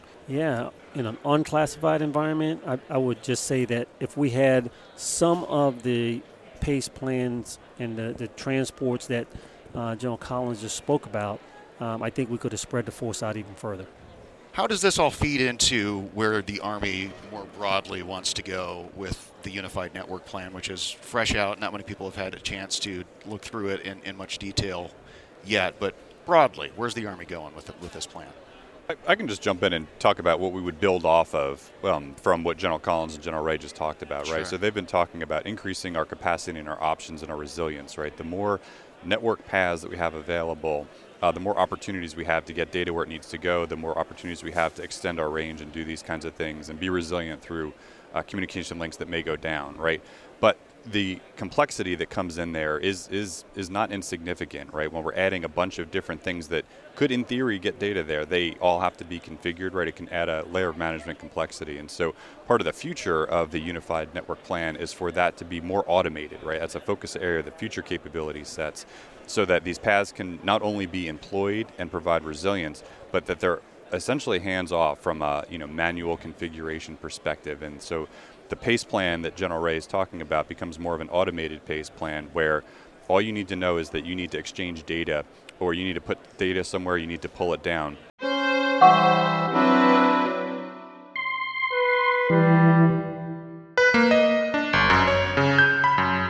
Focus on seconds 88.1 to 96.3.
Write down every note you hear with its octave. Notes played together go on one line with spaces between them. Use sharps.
C#4 C5
E3 G3 C5 E5 F#5 C#6
F#3 C4 D4 E4 B4
C6
B4
E3 G3
B4
A#3
D#5
D4
G1
F#2
C#5
C#3
G6
B5
F#2